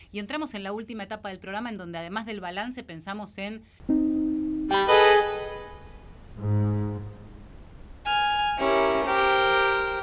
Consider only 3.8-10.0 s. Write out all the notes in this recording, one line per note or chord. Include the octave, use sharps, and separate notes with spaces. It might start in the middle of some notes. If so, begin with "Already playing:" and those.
C4 D#4
G3 G5 B5
G#4 A4 B4 D#5
G#2
G#5 F6
C#4 E4 G4 A#4 A#5
G4 A#4 C5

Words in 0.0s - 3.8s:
Y entramos en la última etapa del programa en donde además del balance pensamos en